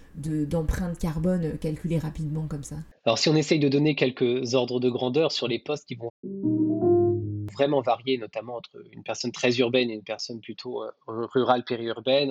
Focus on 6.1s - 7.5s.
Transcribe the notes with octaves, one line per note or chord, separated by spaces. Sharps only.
G3
A#2 D#4
G3 D#4
E4
G#2 F4
G#2
G#2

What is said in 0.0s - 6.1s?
d'empreinte carbone calculée rapidement comme ça alors, si on essaye de donner quelques ordres de grandeur sur les postes qui vont